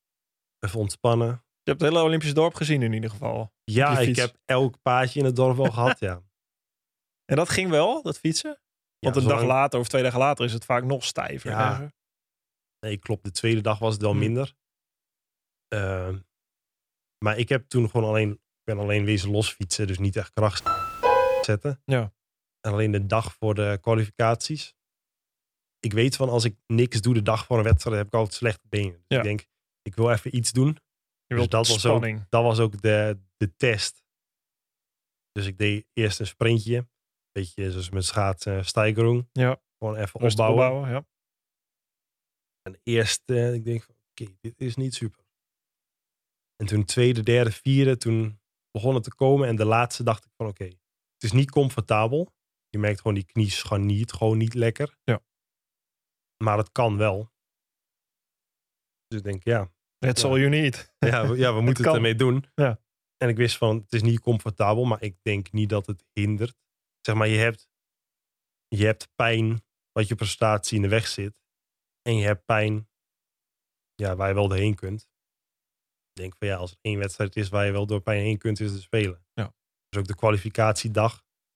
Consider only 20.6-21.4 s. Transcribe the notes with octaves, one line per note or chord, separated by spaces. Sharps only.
E6
B4 C5 G#5